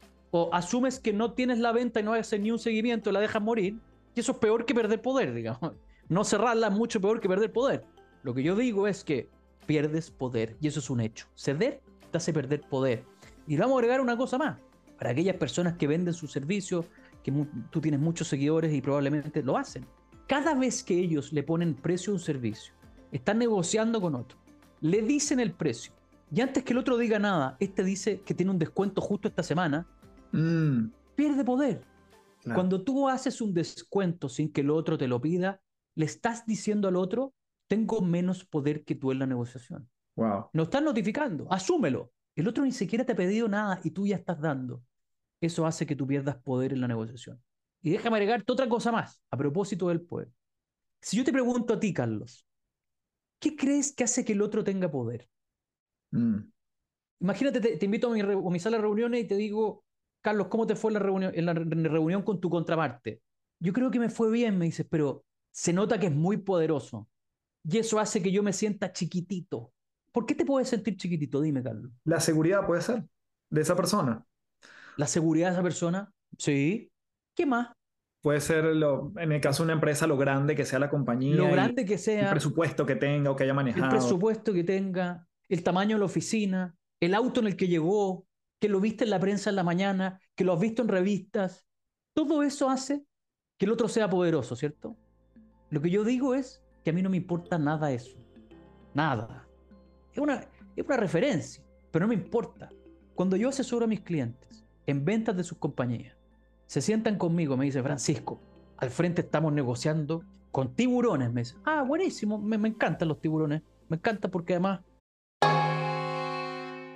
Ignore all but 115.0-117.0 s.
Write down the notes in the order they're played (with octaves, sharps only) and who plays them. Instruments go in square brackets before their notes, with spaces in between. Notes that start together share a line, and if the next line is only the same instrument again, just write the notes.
[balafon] D#3 [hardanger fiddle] C4 F#4 [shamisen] G#4 [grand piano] G#5 C#6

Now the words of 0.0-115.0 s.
O asumes que no tienes la venta y no haces ni un seguimiento la dejas morir, y eso es peor que perder poder, digamos. No cerrarla es mucho peor que perder poder. Lo que yo digo es que pierdes poder, y eso es un hecho. Ceder te hace perder poder. Y vamos a agregar una cosa más. Para aquellas personas que venden sus servicios, que tú tienes muchos seguidores y probablemente lo hacen. Cada vez que ellos le ponen precio a un servicio, están negociando con otro, le dicen el precio, y antes que el otro diga nada, este dice que tiene un descuento justo esta semana, mm. pierde poder. Cuando tú haces un descuento sin que el otro te lo pida, le estás diciendo al otro, tengo menos poder que tú en la negociación. Wow. No estás notificando, asúmelo. El otro ni siquiera te ha pedido nada y tú ya estás dando. Eso hace que tú pierdas poder en la negociación. Y déjame agregarte otra cosa más a propósito del poder. Si yo te pregunto a ti, Carlos, ¿qué crees que hace que el otro tenga poder? Mm. Imagínate, te, invito a mi, sala de reuniones y te digo, Carlos, ¿cómo te fue la reunión, en la reunión con tu contraparte? Yo creo que me fue bien, me dices, pero se nota que es muy poderoso. Y eso hace que yo me sienta chiquitito. ¿Por qué te puedes sentir chiquitito? Dime, Carlos. La seguridad puede ser de esa persona. La seguridad de esa persona, sí. ¿Qué más? Puede ser, lo, en el caso de una empresa, lo grande que sea la compañía. Lo grande que sea. El presupuesto que tenga o que haya manejado. El presupuesto que tenga, el tamaño de la oficina, el auto en el que llegó, que lo viste en la prensa en la mañana, que lo has visto en revistas. Todo eso hace que el otro sea poderoso, ¿cierto? Lo que yo digo es que a mí no me importa nada eso. Nada. Es una, es una referencia, pero no me importa. Cuando yo asesoro a mis clientes en ventas de sus compañías, se sientan conmigo, me dice Francisco, al frente estamos negociando con tiburones, me dice, ah, buenísimo, me, encantan los tiburones, me encanta porque además